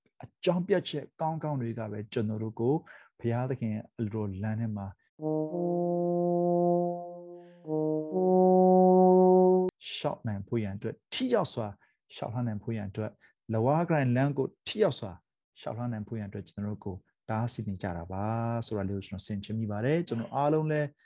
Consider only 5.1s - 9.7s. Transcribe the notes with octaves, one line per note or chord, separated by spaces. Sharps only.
D#3
F3
D#3
F#3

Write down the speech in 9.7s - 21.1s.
ရှောက်နိုင်ဖို့ရန်အတွက်ထိရောက်စွာရှောက်လှမ်းနိုင်ဖို့ရန်အတွက်လဝါဂရိုင်းလမ်းကိုထိရောက်စွာရှောက်လှမ်းနိုင်ဖို့ရန်အတွက်ကျွန်တော်တို့ကိုတားဆီးနေကြတာပါဆိုတာလေးကိုကျွန်တော်ဆင်ခြင်မိပါတယ်ကျွန်တော်အားလုံးလည်း